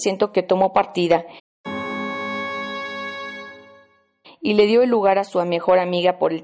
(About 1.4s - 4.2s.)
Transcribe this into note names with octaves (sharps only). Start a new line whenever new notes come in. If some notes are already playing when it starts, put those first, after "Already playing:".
F2 G#2 C#5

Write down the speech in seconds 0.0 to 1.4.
siento que tomó partida